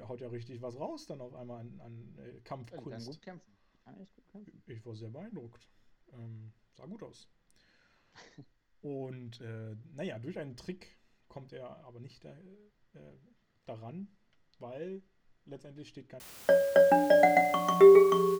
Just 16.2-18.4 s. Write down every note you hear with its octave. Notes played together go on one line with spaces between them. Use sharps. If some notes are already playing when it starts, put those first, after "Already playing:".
C#5
C#5
D4
D5
F#5
F#5
C#6
C#6
G4
G#4
C#6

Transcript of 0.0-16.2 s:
haut ja richtig was raus dann auf einmal an, an äh, Kampfkunst. Ja, kann gut kämpfen. Echt gut kämpfen. Ich war sehr beeindruckt. Ähm, sah gut aus. Und äh, naja, durch einen Trick kommt er aber nicht da, äh, daran, weil letztendlich steht gar